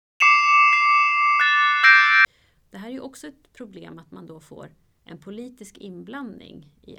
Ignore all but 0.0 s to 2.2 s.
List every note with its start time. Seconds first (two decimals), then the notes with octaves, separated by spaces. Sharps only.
0.20 D6 C7 C#7 E7 F7
0.73 C7
1.40 F#6 A6
1.83 E6 G6 A#6 C7 D7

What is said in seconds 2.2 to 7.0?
Det här är ju också ett problem att man då får en politisk inblandning i